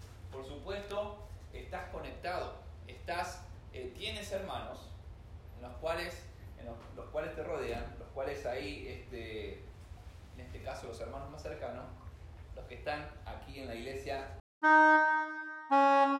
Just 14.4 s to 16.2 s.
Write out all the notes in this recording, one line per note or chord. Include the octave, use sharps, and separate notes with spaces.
D#4
C#4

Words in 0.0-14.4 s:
por supuesto, estás conectado, estás, eh, tienes hermanos en los cuales, en los, cuales te rodean, los cuales ahí, este, en este caso los hermanos más cercanos, los que están aquí en la iglesia